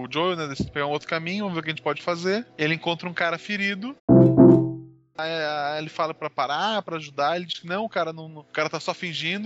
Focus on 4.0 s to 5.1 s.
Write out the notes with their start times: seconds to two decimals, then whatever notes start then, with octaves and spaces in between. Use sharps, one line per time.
4.09 C2 C3 F3
4.37 C2 C3 F3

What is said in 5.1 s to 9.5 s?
Aí, aí ele fala pra parar, pra ajudar. Ele diz que não, o cara não, não- o cara tá só fingindo.